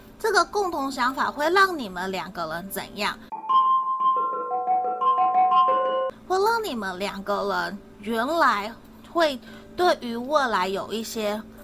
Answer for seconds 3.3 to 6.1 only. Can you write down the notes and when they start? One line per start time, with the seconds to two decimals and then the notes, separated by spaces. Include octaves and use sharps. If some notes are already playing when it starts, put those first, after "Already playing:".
3.32 A5
3.49 C6
3.66 C6
3.83 C6
4.00 C6
4.16 B4
4.33 B4
4.51 F#5
4.67 F#5
4.84 B4
5.01 C6
5.18 F#5
5.34 F#5
5.51 C6
5.68 C5
5.85 C5